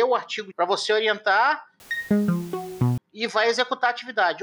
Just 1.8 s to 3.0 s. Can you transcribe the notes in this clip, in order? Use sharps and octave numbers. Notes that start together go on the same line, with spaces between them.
A#6
G#3
F3
F#4
B2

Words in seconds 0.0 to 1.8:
o artigo para você orientar